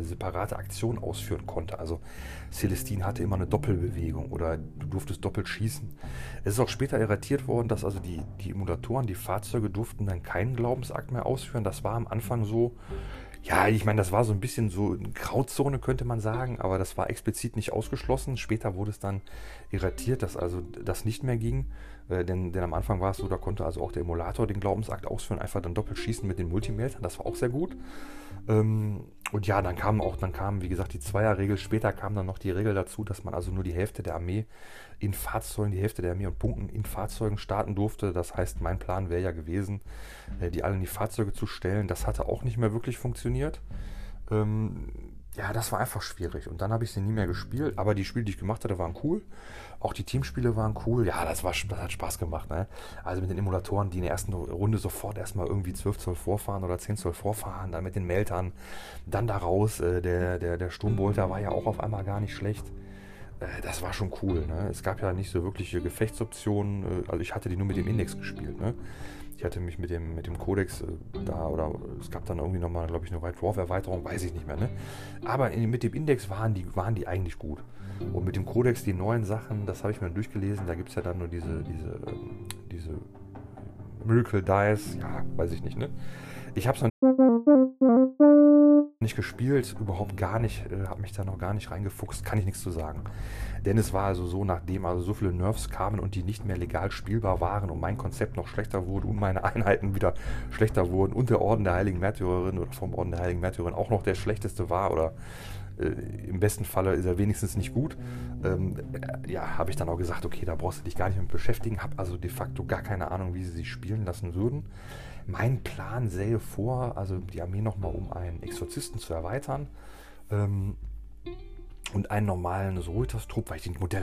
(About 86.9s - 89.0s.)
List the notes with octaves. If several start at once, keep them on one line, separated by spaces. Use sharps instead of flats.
C4
C4
A#3
D4
C4
C4
A#3
C4
D4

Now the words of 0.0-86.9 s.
separate Aktion ausführen konnte. Also Celestine hatte immer eine Doppelbewegung oder du durftest doppelt schießen. Es ist auch später irratiert worden, dass also die, die Emulatoren, die Fahrzeuge durften dann keinen Glaubensakt mehr ausführen. Das war am Anfang so, Ja, ich meine, das war so ein bisschen so eine Grauzone, könnte man sagen, aber das war explizit nicht ausgeschlossen. Später wurde es dann irratiert, dass also das nicht mehr ging. Äh, denn, denn am Anfang war es so, da konnte also auch der Emulator den Glaubensakt ausführen, einfach dann doppelt schießen mit den Multimeltern. Das war auch sehr gut. Ähm, und ja, dann kam auch, dann kam, wie gesagt, die Zweierregel. Später kam dann noch die Regel dazu, dass man also nur die Hälfte der Armee in Fahrzeugen, die Hälfte der Armee und Punkten in Fahrzeugen starten durfte. Das heißt, mein Plan wäre ja gewesen, äh, die alle in die Fahrzeuge zu stellen. Das hatte auch nicht mehr wirklich funktioniert. Ähm, ja, das war einfach schwierig. Und dann habe ich sie nie mehr gespielt. Aber die Spiele, die ich gemacht hatte, waren cool. Auch die Teamspiele waren cool. Ja, das, war, das hat Spaß gemacht. Ne? Also mit den Emulatoren, die in der ersten Runde sofort erstmal irgendwie 12 Zoll vorfahren oder 10 Zoll vorfahren. Dann mit den Meltern. Dann da raus. Äh, der, der, der Sturmbolter war ja auch auf einmal gar nicht schlecht. Äh, das war schon cool. Ne? Es gab ja nicht so wirkliche Gefechtsoptionen. Äh, also ich hatte die nur mit dem Index gespielt. Ne? Ich hatte mich mit dem, mit dem Codex äh, da, oder es gab dann irgendwie nochmal, glaube ich, eine White Dwarf Erweiterung, weiß ich nicht mehr. Ne? Aber in, mit dem Index waren die, waren die eigentlich gut. Und mit dem Codex, die neuen Sachen, das habe ich mir durchgelesen, da gibt es ja dann nur diese, diese, ähm, diese Miracle Dice, ja, weiß ich nicht, ne? Ich habe es noch